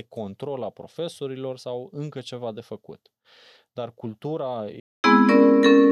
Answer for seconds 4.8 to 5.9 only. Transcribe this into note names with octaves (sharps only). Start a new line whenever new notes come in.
G#3 B3 C4 E4 G#4
C#4 A#4 D5
C#4 A4 A#4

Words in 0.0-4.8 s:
control a profesorilor sau încă ceva de făcut. Dar cultura,